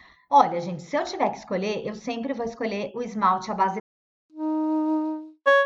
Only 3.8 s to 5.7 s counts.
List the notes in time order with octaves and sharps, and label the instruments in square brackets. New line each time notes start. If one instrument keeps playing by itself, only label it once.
[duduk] D#4
[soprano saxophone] C#5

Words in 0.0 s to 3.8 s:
Olha, gente, se eu tiver que escolher, eu sempre vou escolher o esmalte à base